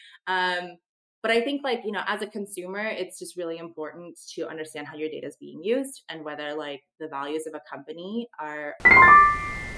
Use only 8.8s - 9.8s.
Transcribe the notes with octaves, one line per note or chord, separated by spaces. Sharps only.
B6
C7
C6
A6
D6